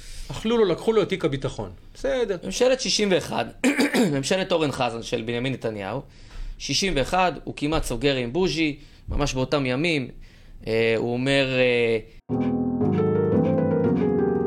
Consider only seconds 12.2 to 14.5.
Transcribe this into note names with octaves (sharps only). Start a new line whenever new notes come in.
E2 B2 G#3 C4
G#2 D#3 F#3 G#4
A4
A#4
G2 E3 A3 C4 B4
C5
B4
A#4
E2 C#3 F#3 A#3 A#4
G#4
G4